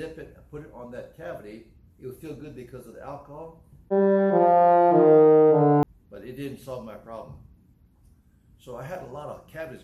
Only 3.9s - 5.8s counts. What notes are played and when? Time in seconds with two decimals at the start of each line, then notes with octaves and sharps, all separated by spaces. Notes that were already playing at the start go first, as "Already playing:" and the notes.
Already playing: G3
4.32 F3
4.93 D#3
5.52 D3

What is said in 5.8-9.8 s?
but it didn't solve my problem. So I had a lot of cavities